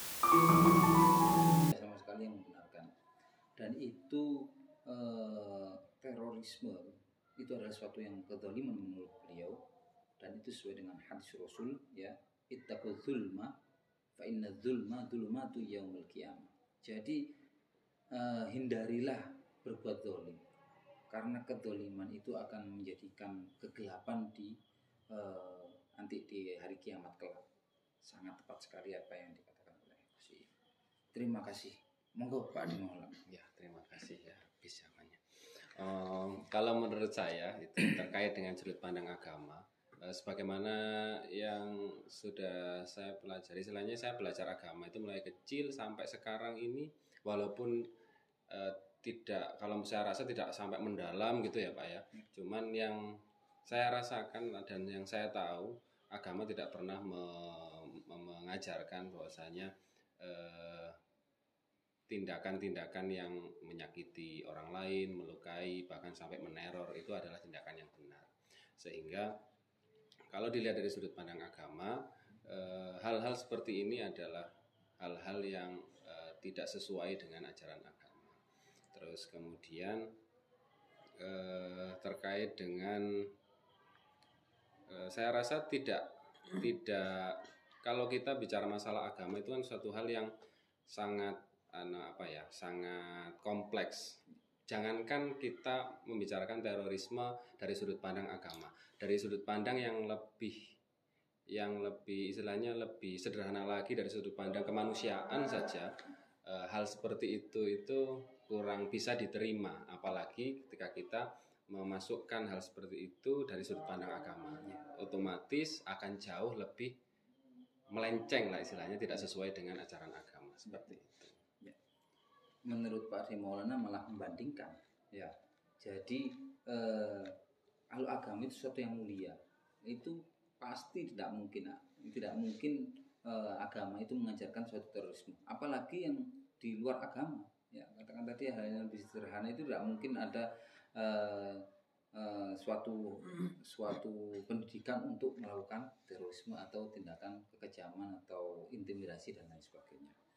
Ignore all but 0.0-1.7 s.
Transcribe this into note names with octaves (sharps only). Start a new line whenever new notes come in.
D6
E3 C#6
B1 D6
E3 C#6
B1 A5
E3 B5
A5
B1 G#5
A5
E2 G#5
D3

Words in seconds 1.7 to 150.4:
sama sekali yang membenarkan dan itu eh, terorisme itu adalah suatu yang kedoliman menurut beliau dan itu sesuai dengan hadis Rasul ya ittaqul zulma fa inna zulma zulmatu yaumil qiyamah jadi eh, hindarilah berbuat zalim karena kedoliman itu akan menjadikan kegelapan di eh, nanti di hari kiamat kelak sangat tepat sekali apa yang dikatakan oleh Gus Iim. Terima kasih. Monggo Pak Adi Maulana. Ya, terima kasih ya, bisa banyak. Em, kalau menurut saya itu terkait dengan sudut pandang agama, eh, sebagaimana yang sudah saya pelajari, selainnya saya belajar agama itu mulai kecil sampai sekarang ini, walaupun eh, tidak, kalau saya rasa tidak sampai mendalam gitu ya Pak ya. Cuman yang saya rasakan dan yang saya tahu, agama tidak pernah me- me- mengajarkan bahwasanya eh, tindakan-tindakan yang menyakiti orang lain, melukai, bahkan sampai meneror itu adalah tindakan yang benar. Sehingga kalau dilihat dari sudut pandang agama, eh, hal-hal seperti ini adalah hal-hal yang eh, tidak sesuai dengan ajaran agama. Terus kemudian eh, terkait dengan saya rasa tidak tidak. Kalau kita bicara masalah agama itu kan suatu hal yang sangat anu, apa ya sangat kompleks. Jangankan kita membicarakan terorisme dari sudut pandang agama. Dari sudut pandang yang lebih yang lebih istilahnya lebih sederhana lagi dari sudut pandang kemanusiaan saja eh, hal seperti itu itu kurang bisa diterima. Apalagi ketika kita memasukkan hal seperti itu dari sudut pandang agama otomatis akan jauh lebih melenceng lah istilahnya tidak sesuai dengan ajaran agama seperti itu Menurut Pak Adi Maulana malah membandingkan. Ya. Jadi eh, kalau agama itu sesuatu yang mulia, itu pasti tidak mungkin, tidak mungkin eh, agama itu mengajarkan suatu terorisme. Apalagi yang di luar agama. Ya, katakan tadi hal yang lebih sederhana itu tidak mungkin ada eh, eh, suatu suatu pendidikan untuk melakukan terorisme atau tindakan kekejaman atau intimidasi dan lain sebagainya.